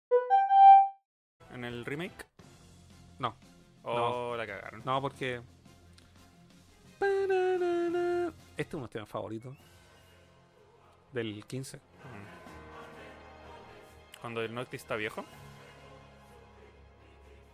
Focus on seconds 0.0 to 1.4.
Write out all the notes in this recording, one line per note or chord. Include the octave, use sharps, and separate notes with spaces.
B4
G5
G5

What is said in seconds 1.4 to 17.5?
En el remake. No, Oh, la cagaron. no, porque. Este es uno de mis temas favoritos. Del 15. Mm. Cuando el Noctis está viejo.